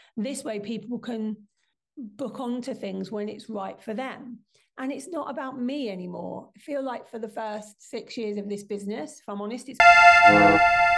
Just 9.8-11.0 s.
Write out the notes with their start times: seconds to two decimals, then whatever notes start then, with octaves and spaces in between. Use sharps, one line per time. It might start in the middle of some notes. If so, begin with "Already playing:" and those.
Already playing: F5 A5
10.25 G#2 E3